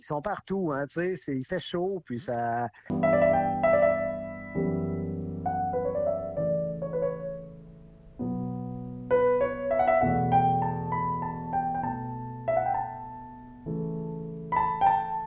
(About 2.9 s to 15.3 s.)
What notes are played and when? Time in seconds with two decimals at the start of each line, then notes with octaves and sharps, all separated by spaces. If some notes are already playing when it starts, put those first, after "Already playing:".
Already playing: G2 E3 B3
3.03 E5
3.13 D5
3.22 E5
3.33 G5
3.63 E5
3.73 D5
3.82 E5
4.55 F#2 E3 G3 B3
5.46 F#5
5.73 B4
5.85 C#5
5.95 D5
6.06 E5
6.37 C#3 E3 A3 D5
6.82 C#5
6.93 B4
7.02 C#5
8.19 B2 F#3 B3
9.11 B4
9.41 C#5
9.71 E5
9.79 F#5
9.88 E5
10.01 E2 B2 A3 F#5
10.32 G5
10.62 A5
10.92 B5
11.22 A5
11.53 G5
11.75 G5
11.83 B2 A3 A5
12.48 E5
12.57 F#5
12.66 G5
12.74 A5
13.66 C#3 E3 A3
14.52 B5
14.56 A5
14.81 G5
14.86 A5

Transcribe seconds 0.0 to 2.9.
Ils sont partout, hein, tu sais, il fait chaud, puis ça...